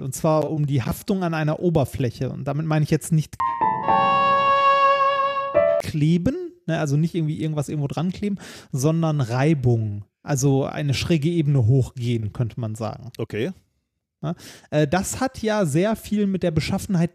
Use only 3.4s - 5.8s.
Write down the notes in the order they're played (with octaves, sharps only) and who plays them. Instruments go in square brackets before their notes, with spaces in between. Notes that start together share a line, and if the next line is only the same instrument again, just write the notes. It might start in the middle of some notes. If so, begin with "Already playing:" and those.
Already playing: [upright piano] A#5 C6
A5 B5
[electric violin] C#5 [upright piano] G5 A5
[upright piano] D5 E5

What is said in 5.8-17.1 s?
kleben, ne, also nicht irgendwie irgendwas irgendwo dran kleben, sondern Reibung. Also eine schräge Ebene hochgehen, könnte man sagen. Okay. Äh, das hat ja sehr viel mit der Beschaffenheit